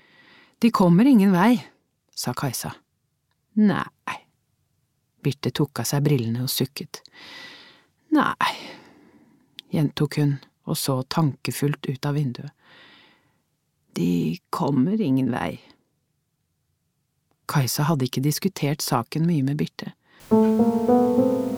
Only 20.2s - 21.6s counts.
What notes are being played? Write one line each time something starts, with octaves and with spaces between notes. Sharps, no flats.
A3
A#3
B3
C4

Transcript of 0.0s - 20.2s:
De kommer ingen vei, sa Kajsa. Nei. Birte tok av seg brillene og sukket. Nei, gjentok hun og så tankefullt ut av vinduet. De kommer ingen vei. Kajsa hadde ikke diskutert saken mye med Birte.